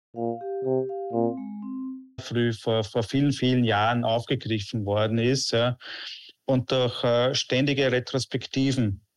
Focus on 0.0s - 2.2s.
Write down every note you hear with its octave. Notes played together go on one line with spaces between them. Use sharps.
A#2 F5
G4
C3 G4
F5
A#2 C4
G#3
C4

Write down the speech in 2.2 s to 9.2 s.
früh vor, vor vielen, vielen Jahren aufgegriffen worden ist. Ja und durch äh, ständige Retrospektiven.